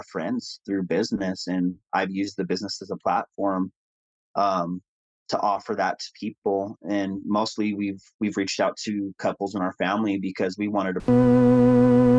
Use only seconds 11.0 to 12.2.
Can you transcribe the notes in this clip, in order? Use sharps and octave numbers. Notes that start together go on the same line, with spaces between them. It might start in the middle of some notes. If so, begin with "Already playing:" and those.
B2 B3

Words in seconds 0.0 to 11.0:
of friends through business and I've used the business as a platform um, to offer that to people. And mostly we've we've reached out to couples in our family because we wanted to